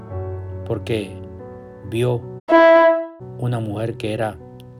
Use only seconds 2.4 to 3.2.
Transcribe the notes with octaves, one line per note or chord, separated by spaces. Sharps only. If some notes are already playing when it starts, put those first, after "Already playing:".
E4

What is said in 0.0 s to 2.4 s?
porque vio